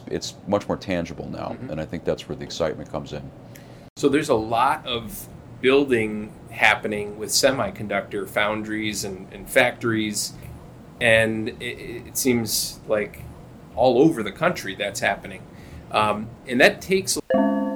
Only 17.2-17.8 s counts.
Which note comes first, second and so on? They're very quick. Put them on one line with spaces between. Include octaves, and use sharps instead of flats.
C5 G#3 C#4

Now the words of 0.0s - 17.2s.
it's much more tangible now, mm-hmm. and I think that's where the excitement comes in. So there's a lot of building happening with semiconductor foundries and, and factories, and it, it, seems like all over the country that's happening. Um, and that takes a